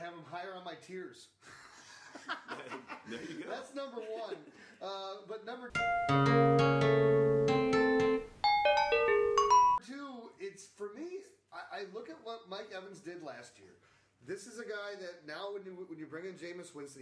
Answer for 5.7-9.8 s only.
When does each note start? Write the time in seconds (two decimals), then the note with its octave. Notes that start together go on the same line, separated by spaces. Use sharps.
5.75 F5
6.09 C#3
6.26 A#3
6.59 C#4
6.81 A3
7.48 C4
7.73 A4
8.00 C4
8.44 G#5
8.65 D5
8.77 A5
8.92 A#4
9.08 G#4
9.38 C#6
9.51 B5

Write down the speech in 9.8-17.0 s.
two, it's for me. I, I look at what Mike Evans did last year. This is a guy that now when you when you bring in Jameis Winston,